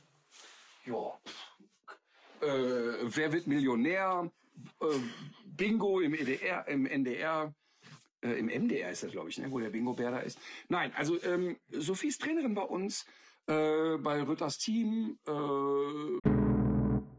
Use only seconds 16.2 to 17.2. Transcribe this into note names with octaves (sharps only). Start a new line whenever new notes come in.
C2 B2 D3 G#3